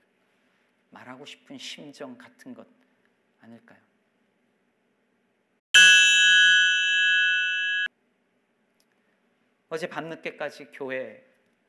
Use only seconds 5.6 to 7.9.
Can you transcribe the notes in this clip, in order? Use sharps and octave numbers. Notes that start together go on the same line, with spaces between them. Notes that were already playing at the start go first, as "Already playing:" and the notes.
F#6 G#6 E7 F#7 G7